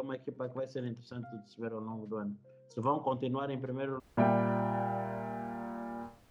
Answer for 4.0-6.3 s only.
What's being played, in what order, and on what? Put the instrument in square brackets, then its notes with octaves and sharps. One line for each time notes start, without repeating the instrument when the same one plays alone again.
[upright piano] A#2 G3 E5 G5